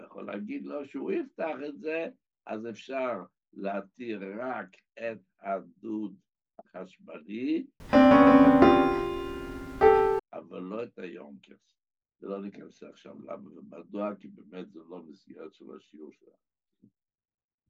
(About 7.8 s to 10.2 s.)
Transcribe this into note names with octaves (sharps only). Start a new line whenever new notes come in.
C4 D4
B3 C#4
C4
C4 D4
F4 G4
G4 A4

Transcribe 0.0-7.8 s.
יכול להגיד לו שהוא יפתח את זה, אז אפשר להתיר רק את הדוד החשמלי,